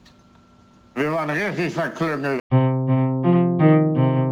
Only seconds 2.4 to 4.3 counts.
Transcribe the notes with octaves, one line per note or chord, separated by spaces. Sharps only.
C3
C3
F3
D#3
C3